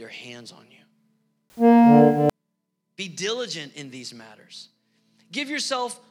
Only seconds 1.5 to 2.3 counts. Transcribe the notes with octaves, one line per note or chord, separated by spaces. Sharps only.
A#3
D3
D3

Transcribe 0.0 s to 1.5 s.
their hands on you.